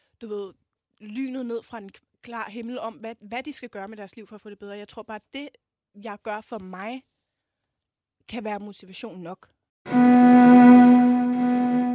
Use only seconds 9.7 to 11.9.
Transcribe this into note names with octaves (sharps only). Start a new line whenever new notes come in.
B3
B3